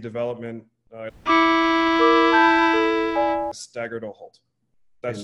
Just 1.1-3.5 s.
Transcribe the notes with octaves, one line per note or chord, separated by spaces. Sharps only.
E4 D6 C#7
A#4 D6
A5 B5 G6
A4
D5 G#5